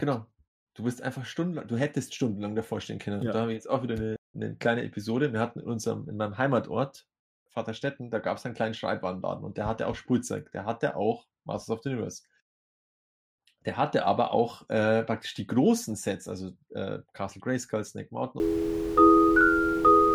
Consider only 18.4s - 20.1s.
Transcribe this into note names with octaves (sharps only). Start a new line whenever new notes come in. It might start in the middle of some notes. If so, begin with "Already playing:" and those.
Already playing: E4 G#4 B4
E4 G#4 B4 D#6
F#6
F6
E4 G#4 B4 D#6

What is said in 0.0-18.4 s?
Genau. Du bist einfach stundenlang, du hättest stundenlang davor stehen können. Ja. Da habe ich jetzt auch wieder eine, eine kleine Episode. Wir hatten in unserem, in meinem Heimatort, Vaterstetten, da gab es einen kleinen Schreibwarenladen und der hatte auch Spielzeug. Der hatte auch Masters of the Universe. Der hatte aber auch äh, praktisch die großen Sets, also äh, Castle Grayskull, Snake Mountain